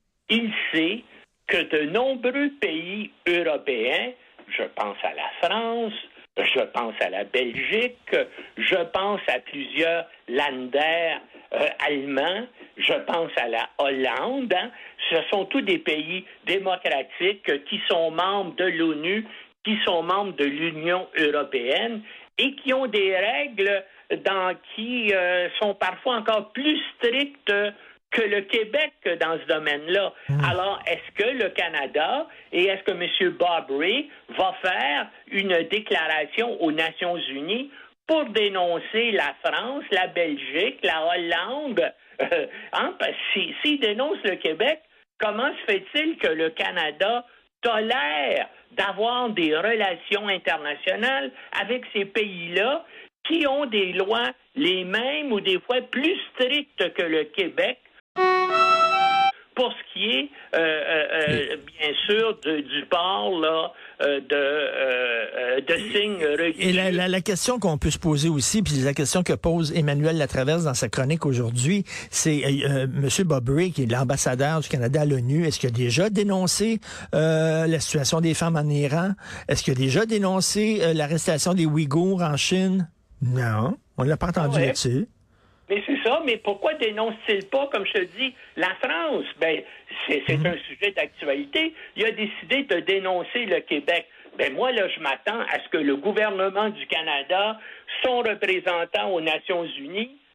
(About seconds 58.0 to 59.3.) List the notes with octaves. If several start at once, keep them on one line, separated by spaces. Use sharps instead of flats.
F#4
E5 E6
G5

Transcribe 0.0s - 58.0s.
Il sait que de nombreux pays européens, je pense à la France, je pense à la Belgique, je pense à plusieurs Länder euh, allemands, je pense à la Hollande, hein. ce sont tous des pays démocratiques qui sont membres de l'ONU, qui sont membres de l'Union européenne et qui ont des règles dans qui euh, sont parfois encore plus strictes que le Québec dans ce domaine-là. Alors, est-ce que le Canada et est-ce que M. Ray va faire une déclaration aux Nations Unies pour dénoncer la France, la Belgique, la Hollande? Euh, hein, que si- s'il dénonce le Québec, comment se fait-il que le Canada tolère d'avoir des relations internationales avec ces pays-là qui ont des lois les mêmes ou des fois plus strictes que le Québec